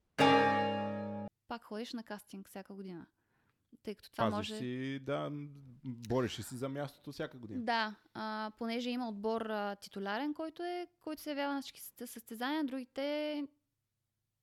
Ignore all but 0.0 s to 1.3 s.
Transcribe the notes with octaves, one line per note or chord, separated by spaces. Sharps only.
G#2 C#4 A#4 D5 G#5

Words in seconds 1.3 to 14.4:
пак ходиш на кастинг всяка година. Тъй като това Пазиш може... си, да, бориш си за мястото всяка година. Да, а, понеже има отбор а, титулярен, който е, който се явява на всички състе- състезания, другите